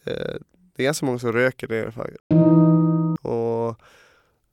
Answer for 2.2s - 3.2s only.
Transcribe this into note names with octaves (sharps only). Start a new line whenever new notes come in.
E3 D#4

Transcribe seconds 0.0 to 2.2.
Eh, det är ganska många som röker faktiskt.